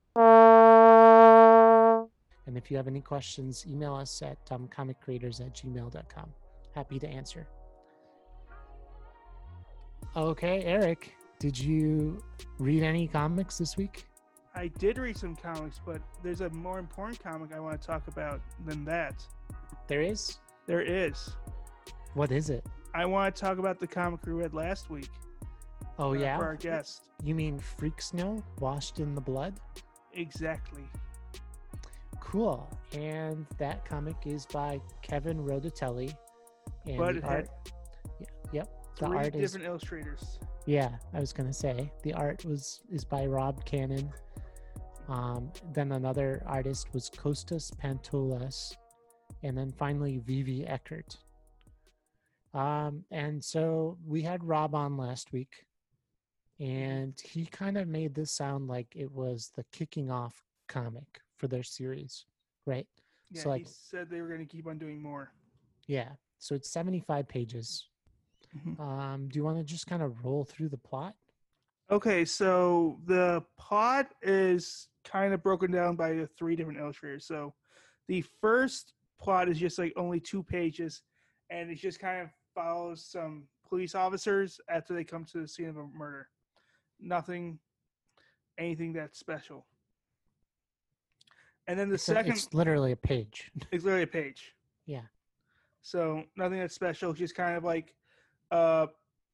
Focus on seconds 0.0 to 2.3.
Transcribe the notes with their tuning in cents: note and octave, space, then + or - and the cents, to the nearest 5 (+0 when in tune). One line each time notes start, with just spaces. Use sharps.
A3 +45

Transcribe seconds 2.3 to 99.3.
And if you have any questions, email us at um, comiccreators at gmail.com. Happy to answer. Okay, Eric, did you read any comics this week? I did read some comics, but there's a more important comic I want to talk about than that. There is? There is. What is it? I want to talk about the comic we read last week. Oh, uh, yeah? For our guest. You mean Freak Snow washed in the blood? Exactly. Cool. And that comic is by Kevin Rodatelli. And But it art, had yep. The three art is different illustrators. yeah. I was gonna say the art was is by Rob Cannon. Um, then another artist was Kostas Pantoulas, and then finally Vivi Eckert. Um, and so we had Rob on last week, and he kind of made this sound like it was the kicking off comic for their series, right? Yeah, So, like- he said they were going to keep on doing more. Yeah. So it's 75 pages. Mhm. Um, do you want to just kind of roll through the plot? Okay, so the plot is kind of broken down by the three different illustrators. So the first plot is just like only two pages, and it just kind of follows some police officers after they come to the scene of a murder. Nothing, anything that's special. And then the second it's literally a page. it's literally a page. Yeah. So nothing that's special, just kind of like uh